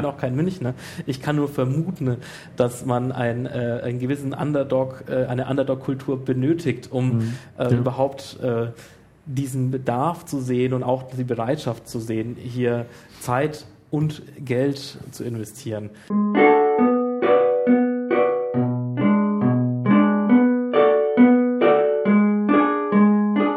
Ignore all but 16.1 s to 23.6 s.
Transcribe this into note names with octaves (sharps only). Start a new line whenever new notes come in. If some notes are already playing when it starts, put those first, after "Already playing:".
Already playing: G#3
D4 F#4 A4
B3
F#4 B4 D5
B3
F#4 B4 D5
B2
G#3 D4
B2
G#3 D4
B3
F#4 A4 D5
B3
F#4 A4 D5
G#3
D4 G#4
G#3
D4 G#4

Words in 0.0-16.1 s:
bin auch kein Münchner. Ich kann nur vermuten, dass man ein, äh, einen gewissen Underdog, äh, eine Underdog-Kultur benötigt, um Mhm. äh, Ja. überhaupt äh, diesen Bedarf zu sehen und auch die Bereitschaft zu sehen, hier Zeit und Geld zu investieren,